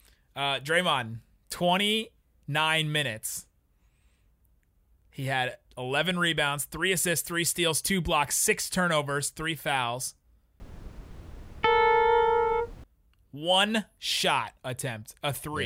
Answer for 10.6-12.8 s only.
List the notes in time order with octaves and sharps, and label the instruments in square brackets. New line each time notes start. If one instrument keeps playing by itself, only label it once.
[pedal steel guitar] A4 [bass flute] A#4